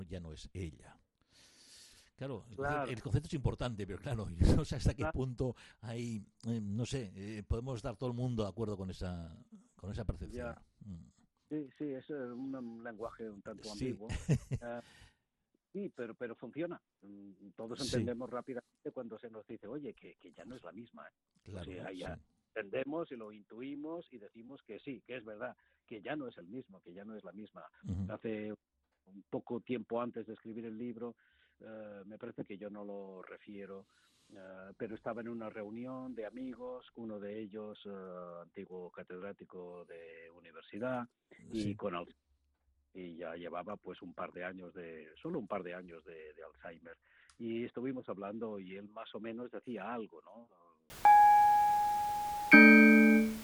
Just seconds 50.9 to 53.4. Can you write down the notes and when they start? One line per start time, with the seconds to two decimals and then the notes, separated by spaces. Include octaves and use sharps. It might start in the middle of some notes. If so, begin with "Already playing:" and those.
51.05 G#5
52.52 A3 D4 G6 C#7 D7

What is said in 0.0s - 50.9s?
ya no es ella. Claro, el concepto es importante, pero claro, yo no sé hasta qué punto hay, eh, no sé, eh, podemos estar todo el mundo de acuerdo con esa, con esa percepción. Mm. Sí, sí, es un lenguaje un tanto ambiguo. Eh, Sí, pero, pero funciona. Mm, todos entendemos rápidamente cuando se nos dice, oye, que, que ya no es la misma. ¿eh? Claro, ya entendemos y lo intuimos y decimos que sí, que es verdad, que ya no es el mismo, que ya no es la misma. Hace un poco tiempo antes de escribir el libro, eh, me parece que yo no lo refiero, eh, pero estaba en una reunión de amigos, uno de ellos antiguo catedrático de universidad y con y ya llevaba pues un par de años de, solo un par de años de, Alzheimer. Y estuvimos hablando y él más o menos decía algo, ¿no?